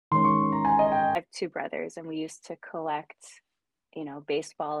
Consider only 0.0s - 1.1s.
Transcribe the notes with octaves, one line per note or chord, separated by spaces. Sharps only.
D#3 G#3 C#4 C6
C#6
A#5
G#5
D#5
G5